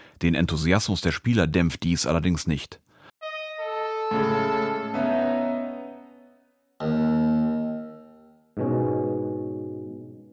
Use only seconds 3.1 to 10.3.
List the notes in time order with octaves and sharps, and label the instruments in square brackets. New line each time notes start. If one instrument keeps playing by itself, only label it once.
[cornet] D#5
A4
[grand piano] A2 C#3 G#3
[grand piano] B3 C#4 E5 [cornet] D#4
[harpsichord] D#2
[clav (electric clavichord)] G#2 B2 C#4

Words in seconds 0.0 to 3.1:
den Enthusiasmus der Spieler dämpft dies allerdings nicht.